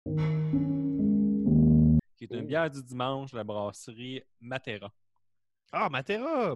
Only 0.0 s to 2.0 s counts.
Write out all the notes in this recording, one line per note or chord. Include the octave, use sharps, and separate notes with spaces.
D#3
C#4
G#3
D#2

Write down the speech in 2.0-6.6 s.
qui est une Oh. bière du dimanche de la brasserie Matera. Ah, Matera!